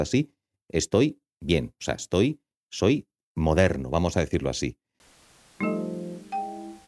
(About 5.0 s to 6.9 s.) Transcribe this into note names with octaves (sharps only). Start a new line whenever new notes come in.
F3 G3 A3 D#4 G4 D#5
G#3 E4 G5